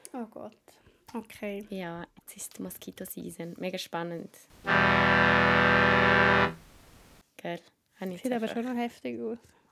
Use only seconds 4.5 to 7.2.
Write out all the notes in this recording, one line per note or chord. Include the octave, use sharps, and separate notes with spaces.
E2 B2 G3